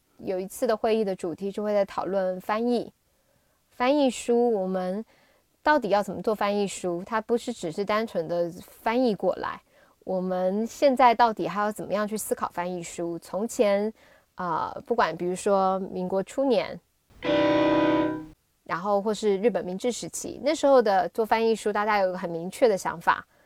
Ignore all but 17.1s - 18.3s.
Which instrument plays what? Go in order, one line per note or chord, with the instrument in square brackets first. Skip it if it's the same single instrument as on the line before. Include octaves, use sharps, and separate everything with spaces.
[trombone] B2 [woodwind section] D#3 C#4 D#4 [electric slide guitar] E4 D5 [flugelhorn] B4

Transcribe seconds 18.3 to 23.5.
然后或是日本明治时期，那时候的做翻译书，大家有个很明确的想法，